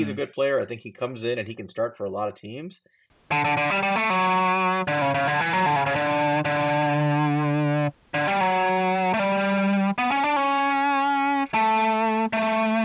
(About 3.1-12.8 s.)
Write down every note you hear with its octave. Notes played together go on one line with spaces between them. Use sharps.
D3
D3
D3
G3
G3
A3
F#3
D3
C#3
C#3
D3
E3
F#3
D3
C#3
C#3
D3
D3
D3
G3
F#3
A3
G3
B3
C#4
D4
C#4
A3
A3